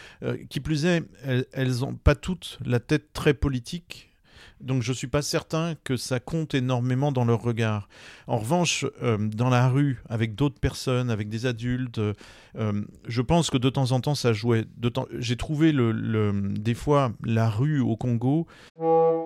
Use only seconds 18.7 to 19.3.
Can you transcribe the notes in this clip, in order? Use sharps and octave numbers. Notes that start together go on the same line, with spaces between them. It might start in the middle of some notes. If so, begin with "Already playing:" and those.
E3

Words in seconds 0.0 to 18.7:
Euh, qui plus est, elles n'ont pas toutes la tête très politique donc je suis pas certain que ça compte énormément dans leur regard. En revanche, euh, dans la rue, avec d'autres personnes, avec des adultes, euh, je pense que de temps en temps ça jouait. J'ai trouvé le, des fois la rue au Congo